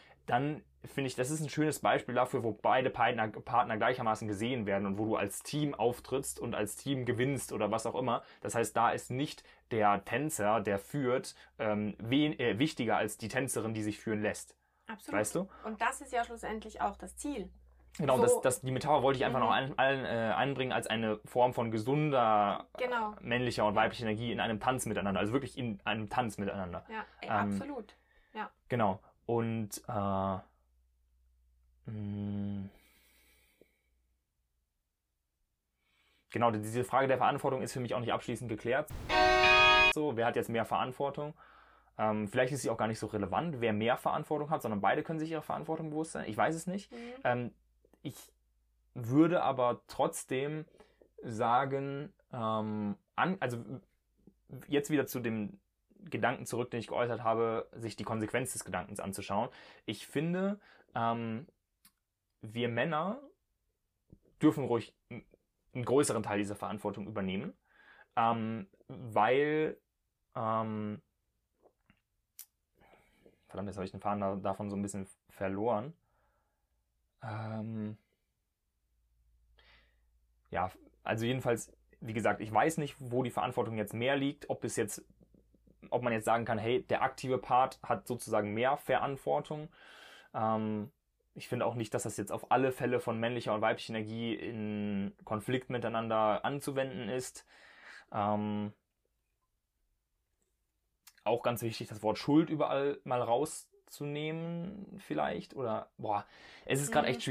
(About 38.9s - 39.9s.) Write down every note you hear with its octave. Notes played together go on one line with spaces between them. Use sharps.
D#4 F#4
G#4